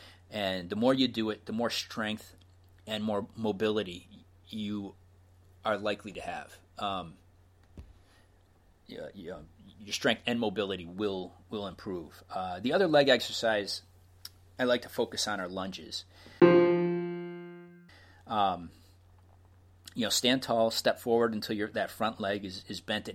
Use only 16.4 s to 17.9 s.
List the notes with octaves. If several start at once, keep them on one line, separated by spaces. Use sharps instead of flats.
F3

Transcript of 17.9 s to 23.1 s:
Um, you know, stand tall, step forward until your that front leg is, is bent at